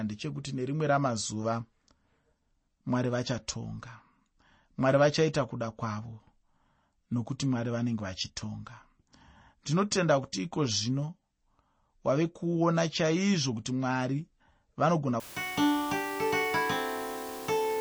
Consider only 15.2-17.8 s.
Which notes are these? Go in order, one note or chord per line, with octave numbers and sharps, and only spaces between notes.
F#4
D4
G4
A4
F#4
E4
C4
A4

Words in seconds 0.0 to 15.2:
ndechekuti nerimwe ramazuva mwari vachatonga. Mwari vachaita kuda kwavo nokuti mwari vanenge vachitonga. Ndinotenda kuti iko zvino wave kuona chaizvo kuti mwari vanogona